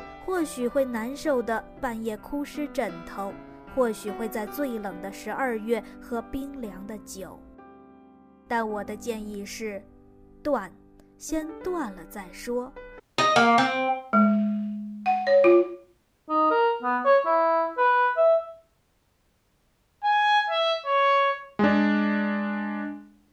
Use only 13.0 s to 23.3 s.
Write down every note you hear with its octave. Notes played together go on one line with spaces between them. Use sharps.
D#5
A#3
C4
G#3
F#5
C#5
F4
D#4
A#4
B3
C#5
E4
B4
E5
G#5
E5
C#5
G#3 D4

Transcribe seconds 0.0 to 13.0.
或许会难受的半夜哭湿枕头。或许会在最冷的十二月喝冰凉的酒，但我的建议是，断，先断了再说，